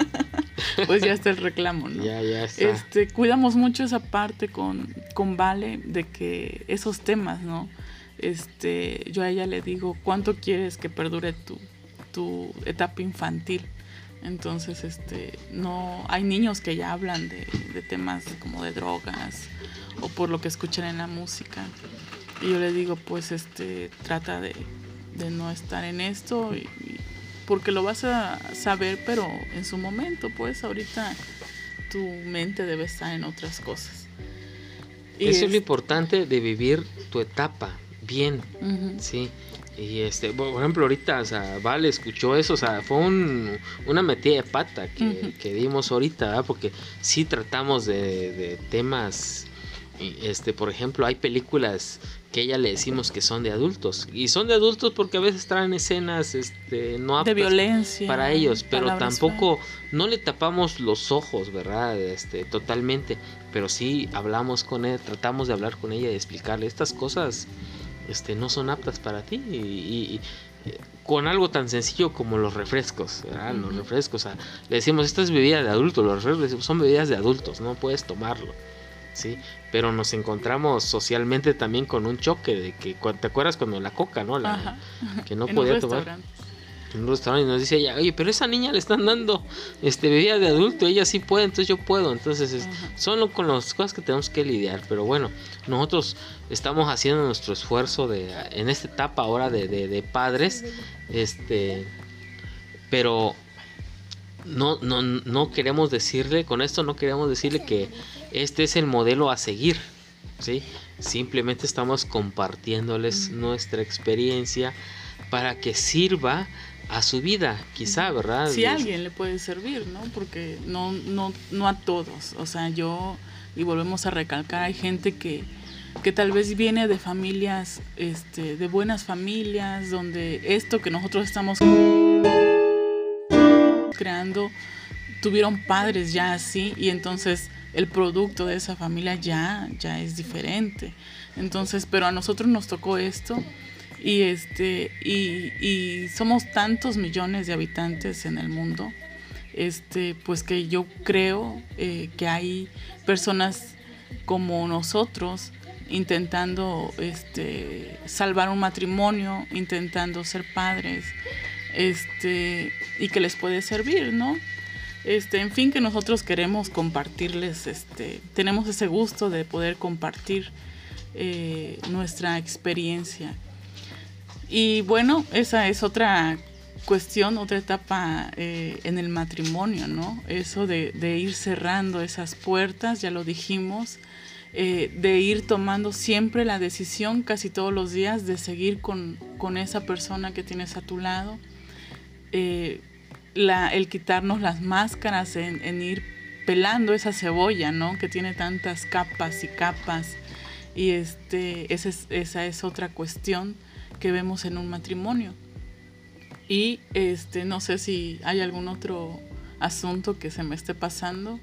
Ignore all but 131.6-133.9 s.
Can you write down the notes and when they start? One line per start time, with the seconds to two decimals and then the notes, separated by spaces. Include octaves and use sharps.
131.61 G#3 E4
132.24 G#4 D5 A5
133.30 A#3 D4 E4 G4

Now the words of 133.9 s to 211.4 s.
creando tuvieron padres ya así y entonces el producto de esa familia ya, ya es diferente. Entonces, pero a nosotros nos tocó esto y este y, y somos tantos millones de habitantes en el mundo, este, pues que yo creo eh, que hay personas como nosotros intentando este, salvar un matrimonio, intentando ser padres, este, y que les puede servir, ¿no? Este, en fin, que nosotros queremos compartirles, este, tenemos ese gusto de poder compartir eh, nuestra experiencia. Y bueno, esa es otra cuestión, otra etapa eh, en el matrimonio, ¿no? Eso de, ir cerrando esas puertas, ya lo dijimos, eh, de ir tomando siempre la decisión casi todos los días de seguir con, esa persona que tienes a tu lado el quitarnos las máscaras, en, ir pelando esa cebolla, ¿no? Que tiene tantas capas y capas. Y este, esa es, esa es otra cuestión que vemos en un matrimonio. Y este, no sé si hay algún otro asunto que se me esté pasando.